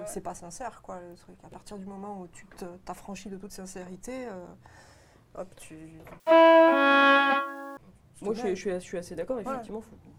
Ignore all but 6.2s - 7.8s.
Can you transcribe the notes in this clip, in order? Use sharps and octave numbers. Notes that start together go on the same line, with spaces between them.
E4
C#4